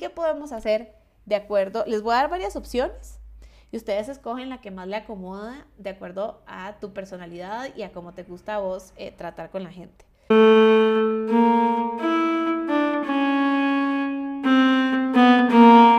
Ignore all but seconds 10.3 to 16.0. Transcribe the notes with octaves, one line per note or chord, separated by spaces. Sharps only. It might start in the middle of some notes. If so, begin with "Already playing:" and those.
Already playing: A3
A#3
E4
D4
C#4
C4
B3
A#3